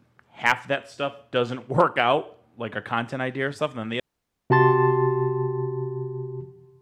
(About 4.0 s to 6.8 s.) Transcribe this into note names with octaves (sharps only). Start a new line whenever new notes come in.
C3 F#4 G4 A5 C6 A6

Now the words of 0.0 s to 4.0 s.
half that stuff doesn't work out, like a content idea or stuff, and then the